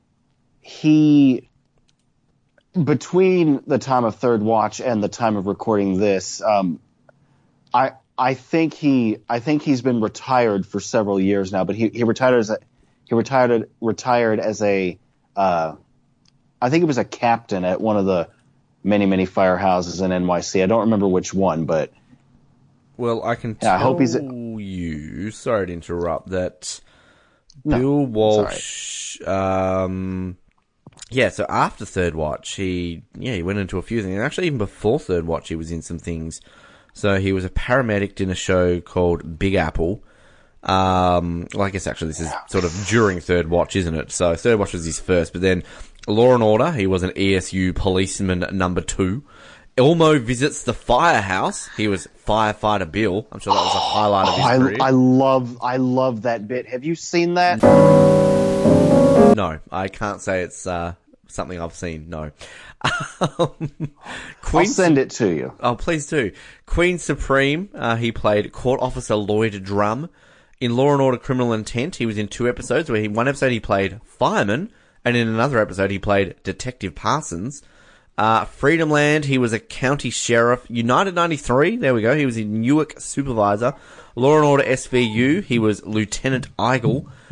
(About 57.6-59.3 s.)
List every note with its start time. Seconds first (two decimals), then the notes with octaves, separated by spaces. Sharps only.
57.63 G2 D#3 B3 C#4
58.65 F#2 C#3 E3 C4 D4
58.91 B3 C#4
59.16 G#3 A#3